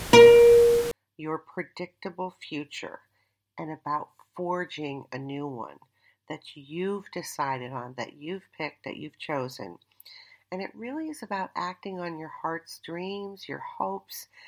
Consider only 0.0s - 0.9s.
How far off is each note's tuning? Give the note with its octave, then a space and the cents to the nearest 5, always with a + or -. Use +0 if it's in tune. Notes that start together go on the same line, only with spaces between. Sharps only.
A#4 +20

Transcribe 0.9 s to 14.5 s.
your predictable future and about forging a new one that you've decided on, that you've picked, that you've chosen. And it really is about acting on your heart's dreams, your hopes,